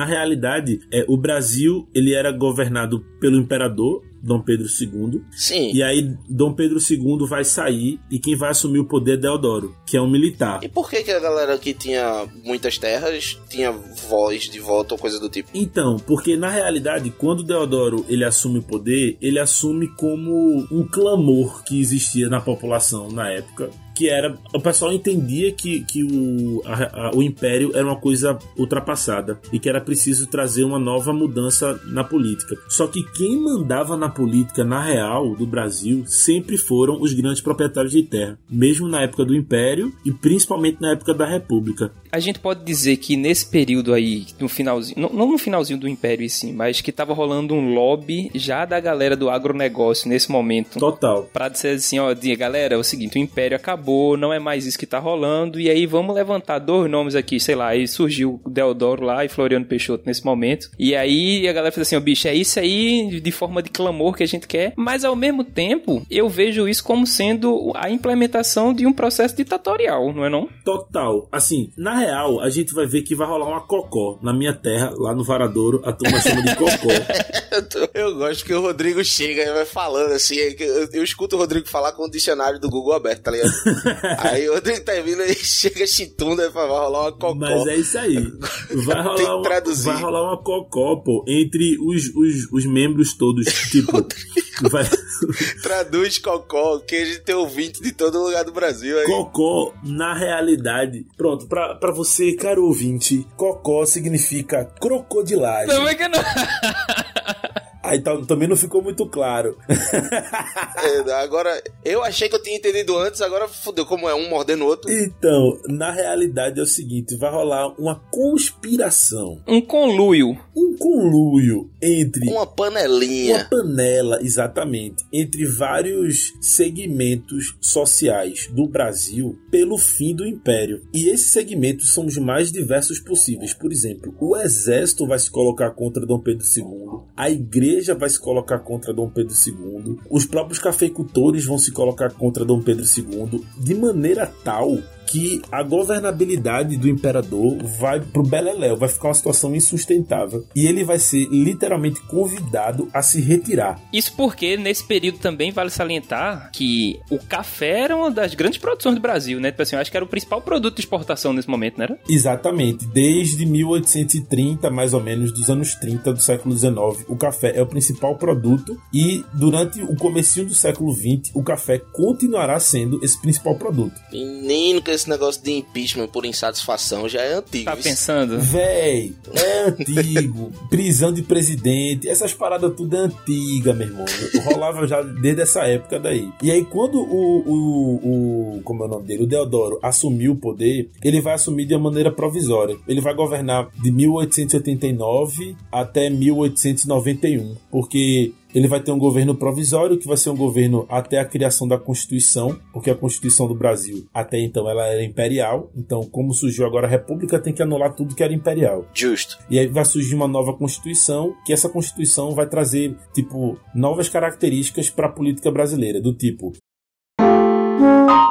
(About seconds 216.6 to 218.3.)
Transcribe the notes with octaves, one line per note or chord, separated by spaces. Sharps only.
A3 F4 G4
C#4
A#5 C6 D#6